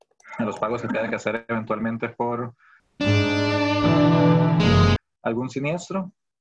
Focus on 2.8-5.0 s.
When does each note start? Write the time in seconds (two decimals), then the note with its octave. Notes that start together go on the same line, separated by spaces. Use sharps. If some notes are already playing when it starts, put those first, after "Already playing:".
3.01 G#2 D4
3.82 B2 D3 E3
4.60 F#1 C3 G#3 A#3